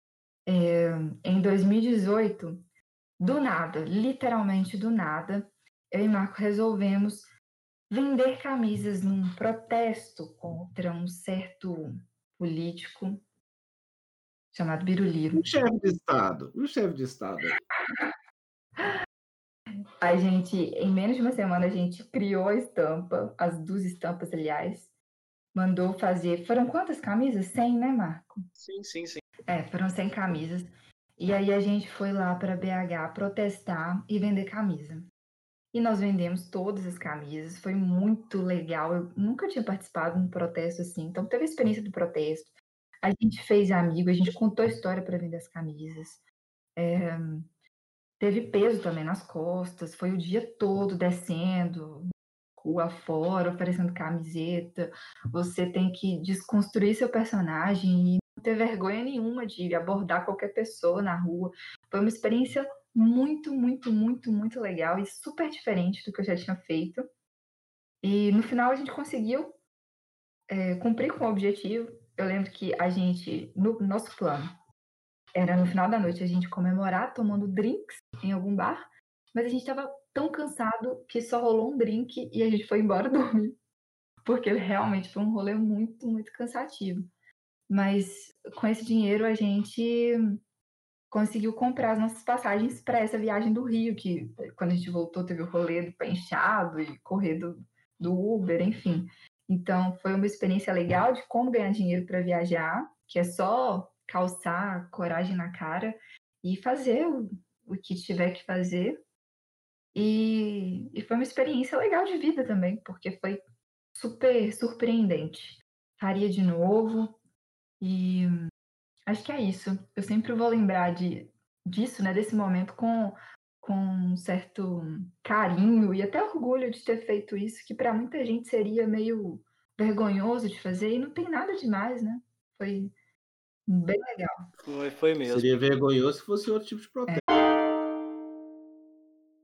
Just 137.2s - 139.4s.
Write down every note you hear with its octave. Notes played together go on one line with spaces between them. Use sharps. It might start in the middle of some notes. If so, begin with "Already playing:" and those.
D#4 G4 A4 F5 F#5 C6